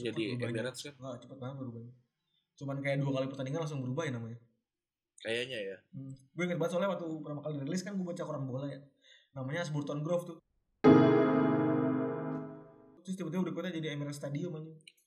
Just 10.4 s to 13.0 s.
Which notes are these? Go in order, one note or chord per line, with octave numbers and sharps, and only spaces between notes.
A2 C3 D#3 A#3 C4 G#4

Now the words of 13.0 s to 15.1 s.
Terus tiba-tiba berikutnya jadi Emirates Stadium aja.